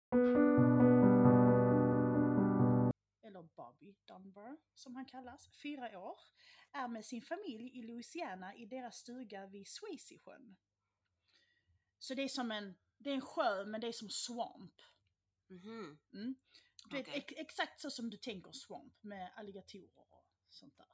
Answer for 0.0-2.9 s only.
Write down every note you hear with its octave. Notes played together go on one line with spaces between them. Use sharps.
B3
D4
B2
B3
G3
B2
B3
D4
D4
D4
G3
B2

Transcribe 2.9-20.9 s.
eller Bobby Dunbar som han kallas, fyra år, är med sin familj i Louisiana i deras stuga vid Swayze-sjön. Så det är som en, det är en sjö men det är som swamp. Mhm. Mm. Du vet, Okej. ex- exakt så som du tänker swamp med alligatorer och sånt där.